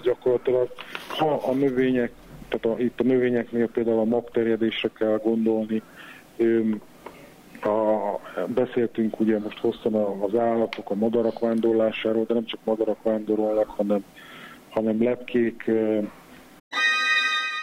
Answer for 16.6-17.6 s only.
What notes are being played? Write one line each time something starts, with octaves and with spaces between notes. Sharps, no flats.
D#6 G6 A#6 B6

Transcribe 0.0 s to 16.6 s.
gyakorlatilag. Ha a növények, tehát a, itt a növényeknél például a magterjedésre kell gondolni, a, beszéltünk ugye most hosszan az állatok, a madarak vándorlásáról, de nem csak madarak vándorolnak, hanem, hanem lepkék,